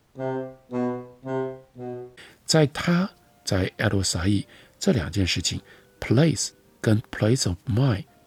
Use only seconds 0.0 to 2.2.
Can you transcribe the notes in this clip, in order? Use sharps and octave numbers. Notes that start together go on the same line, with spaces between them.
C3
B2
C3
B2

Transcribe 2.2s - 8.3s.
在他。在爱洛萨义这两件事情，place 跟 place of mind